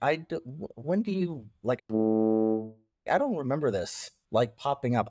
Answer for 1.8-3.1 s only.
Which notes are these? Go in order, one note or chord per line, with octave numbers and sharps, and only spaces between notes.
A2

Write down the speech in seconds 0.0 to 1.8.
I do, when do you like?